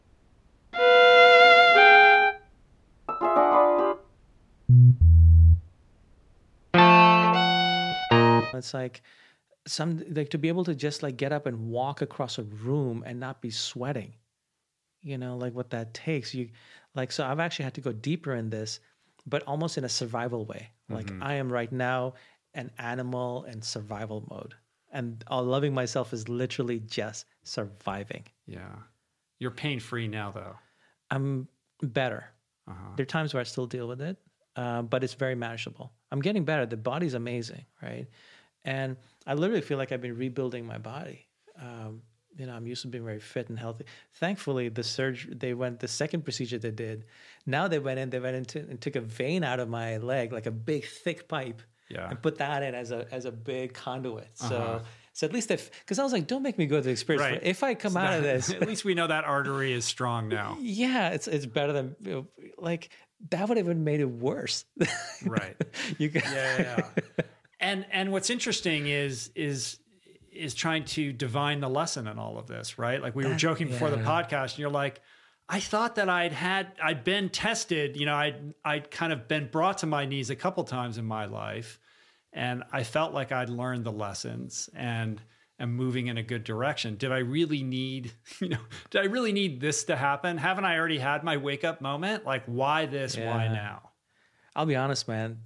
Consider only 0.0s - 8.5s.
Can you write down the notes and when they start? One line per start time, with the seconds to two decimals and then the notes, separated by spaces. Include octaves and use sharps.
0.79 B4 F5
1.73 G#4 G5
3.09 E6
3.21 F4 G#4 E5
3.36 D4 D#5 F#5 G#5
3.51 F4 B4 D5
3.78 G4 B5
4.69 B2
5.01 E2
6.74 F3 A3 A4 A5
7.34 F#5
8.11 A#2 D#5 A#5